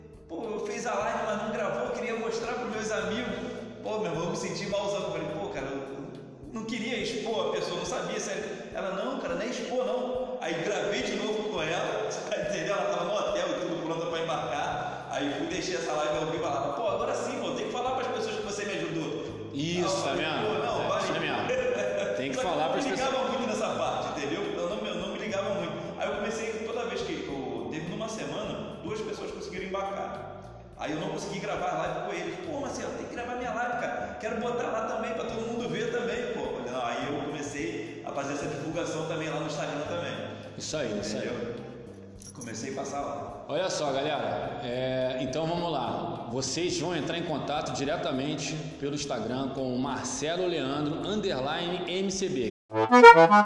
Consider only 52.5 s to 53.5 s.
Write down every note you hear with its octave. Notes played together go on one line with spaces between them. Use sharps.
A2
B3
A#4
E3
G#3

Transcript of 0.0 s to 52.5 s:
Pô, eu fiz a live, mas não gravou, eu queria mostrar para meus amigos. Pô, meu irmão, eu me senti malzão. Eu falei, pô, cara, eu não queria expor a pessoa, não sabia sério. Ela, não, cara, nem expor, não. Aí gravei de novo com ela, entendeu? Ela tava no hotel e tudo pronta para embarcar. Aí fui deixei essa live ao vivo ela, pô, agora sim, pô, tem que falar para as pessoas que você me ajudou. Isso, tá vendo? Mesmo. Tem que Só falar eu não me pessoas. ligava muito nessa parte, entendeu? Eu não, eu não me ligava muito. Aí eu comecei, toda vez que eu teve numa semana, duas pessoas conseguiram embarcar. Aí eu não consegui gravar a live com eles. Pô, Marcelo, tem que gravar minha live, cara. Quero botar lá também, pra todo mundo ver também, pô. Não, aí eu comecei a fazer essa divulgação também lá no Instagram também. Isso aí, isso aí. Comecei a passar lá. Olha só, galera. é, então vamos lá. Vocês vão entrar em contato diretamente pelo Instagram com o Marcelo Leandro underline MCB.